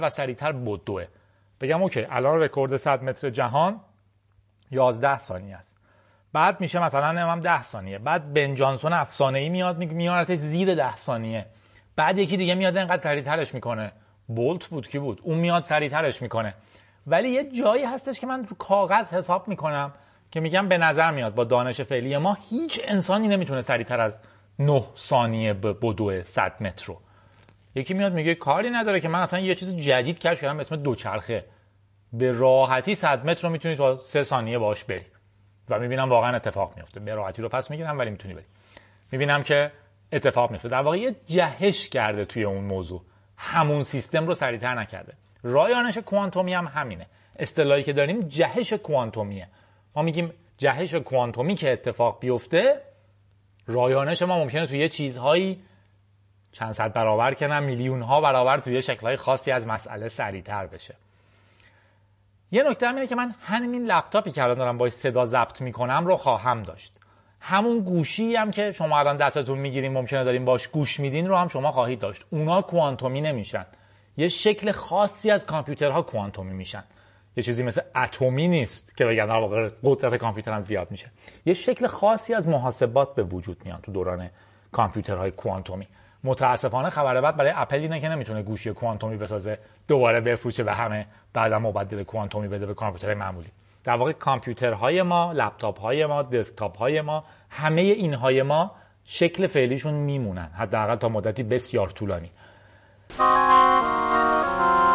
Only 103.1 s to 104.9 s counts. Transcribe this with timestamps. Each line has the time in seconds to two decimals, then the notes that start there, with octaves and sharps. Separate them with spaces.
103.19 C4 F#4 D#5
103.35 G#5
103.49 C6
103.80 A#3 D#4 F#4
104.12 A#5
104.32 D#5
104.42 F#3 C4 F4 C#5
104.58 C5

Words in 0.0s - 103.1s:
و سریعتر بدوه. بگم OK الان رکورد 100 متر جهان 11 ثانیه است. بعد میشه مثلا نمی‌دونم 10 ثانیه. بعد بن جانسون افسانه ای میاد میارتش زیر 10 ثانیه. بعد یکی دیگه میاد اینقدر سریعترش می‌کنه. بولت بود کی بود؟ اون میاد سریعترش می‌کنه. ولی یه جایی هستش که من رو کاغذ حساب می‌کنم که میگم به نظر میاد با دانش فعلی ما هیچ انسانی نمی‌تونه سریعتر از 9 ثانیه به بدو 100 متر رو. یکی میاد میگه کاری نداره که من اصلا یه چیز جدید کشف کردم اسم دوچرخه. به راحتی 100 متر رو می‌تونی تا 3 ثانیه باش بری. و می‌بینم واقعا اتفاق میفته. به راحتی رو پس می‌گیرم ولی می‌تونی بری. می‌بینم که اتفاق میفته. در واقع یه جهش کرده توی اون موضوع. همون سیستم رو سریعتر نکرده. رایانش کوانتومی هم همینه. اصطلاحی که داریم جهش کوانتومیه. ما میگیم جهش کوانتومی که اتفاق بیفته رایانش ما ممکنه توی چیزهایی چند صد برابر که نه میلیون ها برابر توی شکلهای خاصی از مسئله سریعتر بشه. یه نکته هم اینه که من همین لپتاپی که الان دارم با صدا ضبط می‌کنم رو خواهم داشت. همون گوشی هم که شما الان دستتون می‌گیریم ممکنه داریم باش گوش میدین رو هم شما خواهید داشت. اونا کوانتومی نمیشن. یه شکل خاصی از کامپیوترها کوانتومی میشن. یه چیزی مثل اتمی نیست که بگن واقع قدرت کامپیوتر هم زیاد میشه. یه شکل خاصی از محاسبات به وجود میان تو دوران کامپیوترهای کوانتومی. متاسفانه خبر بعد برای اپل اینه که نمی‌تونه گوشی کوانتومی بسازه دوباره بفروشه به همه بعدا مبدل کوانتومی بده به کامپیوتر معمولی. در واقع کامپیوترهای ما لپتاپ های ما دسکتاپ های ما همه اینهای ما شکل فعلیشون میمونن حداقل تا مدتی بسیار طولانی.